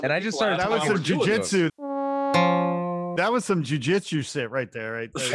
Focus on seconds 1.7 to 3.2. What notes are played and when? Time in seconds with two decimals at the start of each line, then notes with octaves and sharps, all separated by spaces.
1.81 C#4
2.34 F3